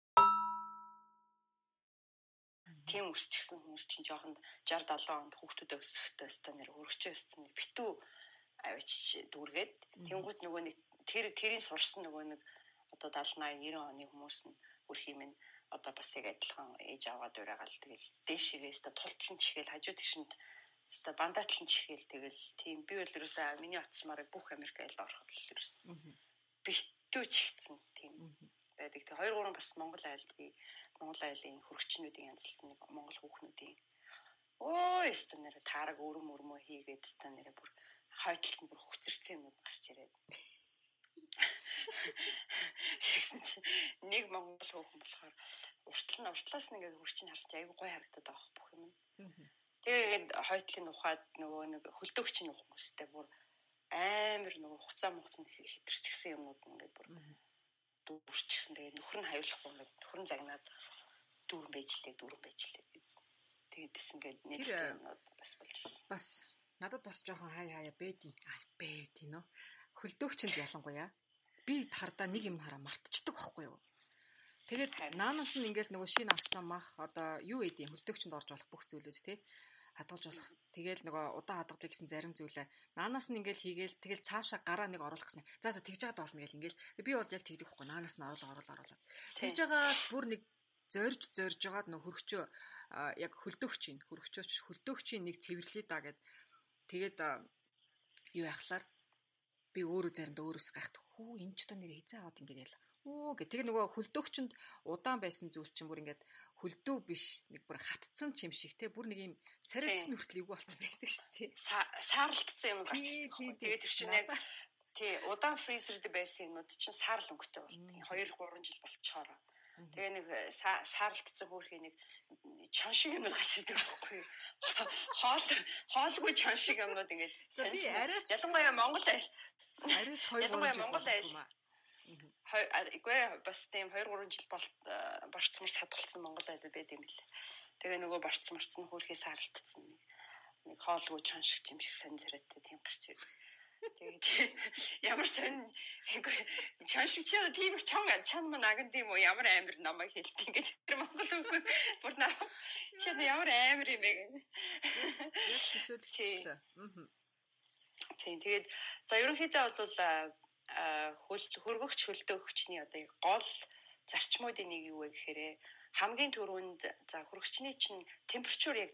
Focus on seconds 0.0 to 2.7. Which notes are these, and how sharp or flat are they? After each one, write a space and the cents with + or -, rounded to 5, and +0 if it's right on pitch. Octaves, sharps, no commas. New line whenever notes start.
B5 -30 E6 +0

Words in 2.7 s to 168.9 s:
тийм өсчихсэн хүмүүс чинь жоохон 60 70 онд хүүхдүүдээ өсөхдөө өстө нэр өргөчөө өстө битүү авич дүүргээд тэнгууд нөгөө нэг тэр тэрийн сурсан нөгөө нэг одоо 70 80 90 оны хүмүүс нь бүр хиймэн одоо бас яг адилхан ээж аваад ураагаал тэгэл дээшээс та тултлан чихэл хажуу тишэнд өста бандатлан чихэл тэгэл тийм би бол ерөөсөө миний утсмаарыг бүх Америк айлд ороход л ерөөсөн битүү чихсэн тийм байдаг. Тэг 2 3 бас Монгол айлд би Монгол айлын хөргчнүүдийн янзлсан нэг Монгол хүүхнүүдийн өө өста нэр таараг өрөм өрмөө хийгээд өста нэр бүр хойдолт нь бүр хөцөрцөн юмуд гарч ирээд Тэгсэн чинь нэг монгол хүүхэн болохоор уртлал нь уртлаас нь ингээд хурчин харж айгүй гой харагдаад байгаа бүх юм. Тэгээд хойтлын ухаад нөгөө нэг хөлдөгч нь хүмүүстэй бүр амар нөгөө хуцаа муцсан хэтэрчихсэн юмнууд ингээд бүр дүүрчихсэн. Тэгээд нөхөр нь хавилахгүй ингээд нөхөр нь загнаад дүүрэн байжлээ дүүрэн байжлээ. Тэгээд ингээд нэг юмнууд бас болж ирсэн. Бас надад бас жоохон хай хаяа бэди. Ай бэди нөө хөлдөөгчөнд ялангуяа би хардаа нэг юм хараа мартчихдаг байхгүй юу. Тэгээд наанаас нь ингээд нөгөө шин авсан мах одоо юу ээ юм хөлдөөгчөнд орж болох бүх зүйлээс тий хадгалж болох. Тэгээл нөгөө удаан хадгалдаг гэсэн зарим зүйлээ наанаас нь ингээл хийгээл тэгэл цаашаа гараа нэг оруулах гэсэн. За за тэгж яагаад болно гэл ингээл би бол яг тэгдэг хгүй наанаас нь оруулаа оруулаа оруулаа. Тэгж байгаа бүр нэг зорж зорж жагаад нөх хөргчөө яг хөлдөөгч ин хөргчөөч хөлдөөгчийн нэг цэвэрлээ да гэд тэгээд юу яхлаар би өөрөө заримдаа өөрөөсөө гайхдаг. Хүү энэ ч одоо нэр хизээ аваад ингэж яла. Оо гэх тэг нөгөө хөлдөөгчөнд удаан байсан зүйл чинь бүр ингээд хөлдөө биш нэг бүр хатцсан юм шиг те бүр нэг юм царайчсан хүртэл эвгүй болсон байдаг шүү дээ. Саарлтсан юм гарч. Тэгээд тэр чинь яг тий удаан фризерд байсан юмуд чинь саарл өнгөтэй болт. 2 3 жил болчихороо. Тэгээ нэг э, саарлтцсан хөөрхий нэг чон шиг юм гарч идэг байхгүй. Хоол хоолгүй чон шиг юмнууд ингээд ялангуяа Монгол айл арайч хоёр ялангуяа Монгол айл Игүй бас тийм 2 3 жил бол э, борцмор садгалсан Монгол айл байд юм бэл. Тэгээ нөгөө борцморцсон хөөрхий саарлтцсан нэг хоолгүй чон шиг юм шиг сонь зэрэгтэй тийм гарч идэг. Тэгээд ямар сонь чан шиг чи тийм их чон чан мань аган тийм үү ямар амир намайг хэлт ингээд тэр монгол үг бүр наа чи ямар амир юм бэ гэнэ. Тийм тэгээд за ерөнхийдөө бол хөл хөргөгч хөлтөөгчний одоо гол зарчмуудын нэг юу вэ гэхээр хамгийн түрүүнд за хөргөгчний чинь температур яг